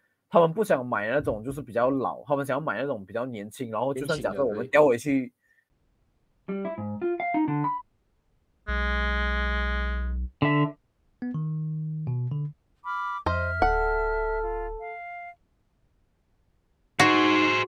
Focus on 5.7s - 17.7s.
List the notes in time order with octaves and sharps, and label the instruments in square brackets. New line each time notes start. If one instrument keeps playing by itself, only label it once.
[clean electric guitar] G3
E4
G#2
F4
F5
D#4
D3
B5
[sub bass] B1 [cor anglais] G#3
[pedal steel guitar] D3 E5
[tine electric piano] B3
D#3
B2
D3
[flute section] B5 D6 F6
[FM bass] F2 [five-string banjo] C5 D#5 [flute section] E5 F6
[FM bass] D1 [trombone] A4 [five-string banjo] F#5
[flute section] F4
F5
[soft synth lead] D#4 [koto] F#4 [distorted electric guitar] G#4 C5